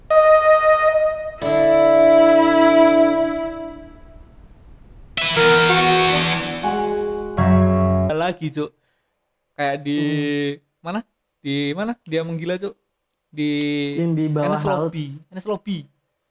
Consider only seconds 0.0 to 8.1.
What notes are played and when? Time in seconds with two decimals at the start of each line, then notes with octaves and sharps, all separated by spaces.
0.10 D#5
1.42 D3 D4 E4
5.18 B4 E5
5.36 E3 B3 A#4
5.69 F#4
6.13 D4
6.63 G#3 F#4 F#5 G#5
7.37 F#2 C#3 F#3 C#4 E5 G#6